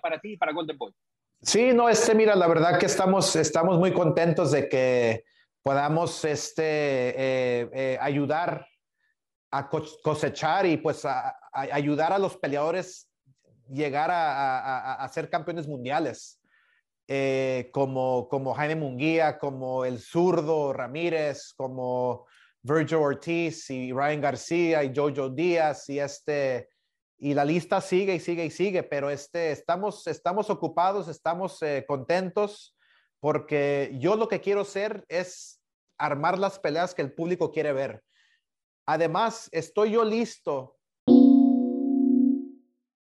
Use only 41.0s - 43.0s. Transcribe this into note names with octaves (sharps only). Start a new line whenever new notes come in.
B3 C#4 F4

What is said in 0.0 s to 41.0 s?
para ti y para Golden Boy? Sí, no, este, mira, la verdad que estamos, estamos muy contentos de que podamos este, eh, eh, ayudar a cosechar y pues a, ayudar a los peleadores llegar a, a ser campeones mundiales. como, como Jaime Munguía, como el zurdo Ramírez, como Virgil Ortiz y Ryan García y Jojo Díaz y este y la lista sigue y sigue y sigue, pero este, estamos, estamos ocupados, estamos eh, contentos, porque yo lo que quiero hacer es armar las peleas que el público quiere ver. Además, estoy yo listo